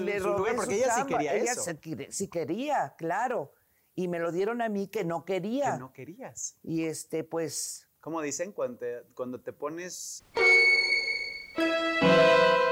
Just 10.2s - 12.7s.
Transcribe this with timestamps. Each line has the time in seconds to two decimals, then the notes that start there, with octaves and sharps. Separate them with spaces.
10.37 F#4 G4 A#4 C#7
11.58 E4 E5 G#6 D#7
12.02 E3 F#3 C#4 B4 C5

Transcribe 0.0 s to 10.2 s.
le su lugar su porque ella sí quería Ella eso. se sí quería, claro. Y me lo dieron a mí que no quería. Que no querías. Y este, pues. Como dicen, cuando te, cuando te pones,